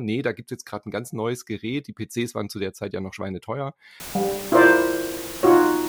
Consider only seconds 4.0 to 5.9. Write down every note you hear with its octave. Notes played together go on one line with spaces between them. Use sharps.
G3
E4 F4 A#4 C5 D5
D#4 F4 F#4 C#5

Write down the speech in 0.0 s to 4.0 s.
Nee, da gibt es jetzt gerade ein ganz neues Gerät. Die PCs waren zu der Zeit ja noch schweineteuer.